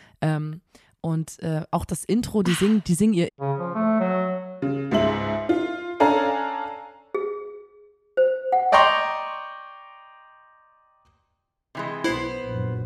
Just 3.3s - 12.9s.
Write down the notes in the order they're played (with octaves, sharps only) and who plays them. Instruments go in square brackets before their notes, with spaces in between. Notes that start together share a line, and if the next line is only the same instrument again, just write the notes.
[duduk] C#3
F3
A3
F#3
[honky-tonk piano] C#3
C#2 G#2 E5 F#7
F4
C#4 D4 A4 F5 G#5 A#5
[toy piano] G#4
C5
F#5
[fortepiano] D5 D#5 G5 A#5 C6 C#6
[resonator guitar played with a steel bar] C3 E3 G#3
[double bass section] B1 [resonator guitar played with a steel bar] B3 C5 [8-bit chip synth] E4
[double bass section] A#1 F#2 F#3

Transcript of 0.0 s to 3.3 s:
Ähm, und äh, auch das Intro, die singen, die singen ihr